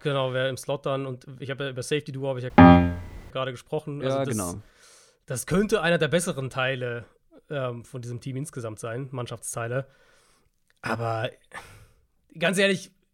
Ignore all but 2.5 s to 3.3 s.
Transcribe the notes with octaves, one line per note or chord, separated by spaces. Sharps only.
F2